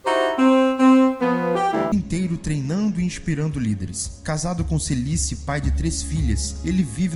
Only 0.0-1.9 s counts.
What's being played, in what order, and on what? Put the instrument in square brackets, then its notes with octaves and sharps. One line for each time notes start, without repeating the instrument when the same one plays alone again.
[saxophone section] D#4 E4 F#4 G4 C5
C4
C4
F3 B3
G4
D2 E3 G3 A3 E4